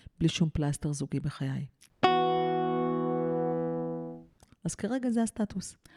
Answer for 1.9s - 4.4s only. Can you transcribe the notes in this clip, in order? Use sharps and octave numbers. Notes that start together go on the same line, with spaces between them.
E3 B3 F#4